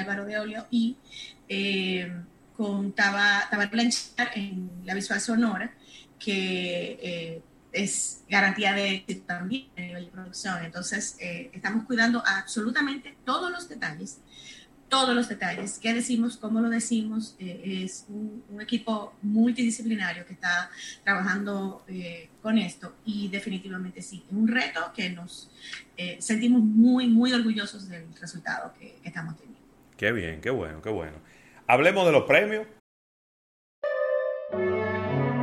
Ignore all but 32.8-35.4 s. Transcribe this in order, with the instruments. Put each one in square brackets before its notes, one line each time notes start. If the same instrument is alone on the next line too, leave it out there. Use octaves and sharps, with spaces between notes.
[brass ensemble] C5 [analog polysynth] D5 D#5 A6
[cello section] G2 A4 [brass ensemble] A3 [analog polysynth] F#4 D#5
[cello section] C#3 B3